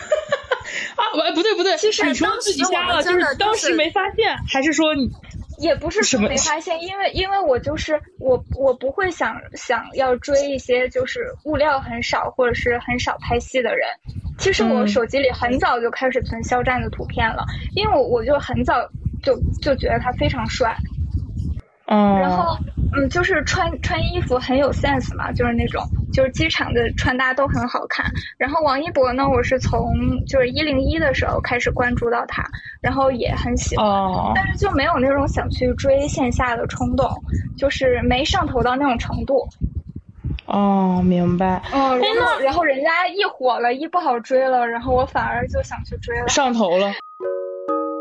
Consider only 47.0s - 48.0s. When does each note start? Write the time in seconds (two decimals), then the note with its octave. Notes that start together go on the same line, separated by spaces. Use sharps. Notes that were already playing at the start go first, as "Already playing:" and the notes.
Already playing: D#6
47.20 F#4 A#4 C#5
47.68 D#4 A#4 C#5 D#6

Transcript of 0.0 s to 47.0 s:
啊，不不对不对，其实你说当自己瞎了，就是当时没发现，还是说你也不是说没发现，因为因为我就是我我不会想想要追一些就是物料很少或者是很少拍戏的人。其实我嗯手机里很早就开始存肖战的图片了，因为我我就很早就就觉得他非常帅，哦，然后 嗯，就是穿穿衣服很有 sense 嘛，就是那种就是机场的穿搭都很好看。然后王一博呢，我是从就是一零一的时候开始关注到他，然后也很喜欢。哦但是就没有那种想去追线下的冲动，就是没上头到那种程度。哦，明白，嗯，然后然后人家一火了，一不好追了，然后我反而就想去追了，上头了。